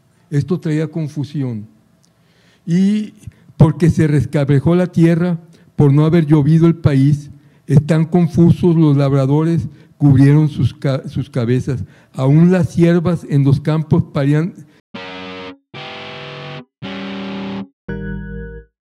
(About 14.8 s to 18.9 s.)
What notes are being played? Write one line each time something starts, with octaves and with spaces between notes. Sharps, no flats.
C#4 A#4
B3 G4
G3 C#4
A1 D#3 G3 A#4 F#6 G#6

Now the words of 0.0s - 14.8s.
Esto traía confusión. Y porque se rescabrejó la tierra, por no haber llovido el país, están confusos los labradores, cubrieron sus, sus cabezas. Aún las siervas en los campos parían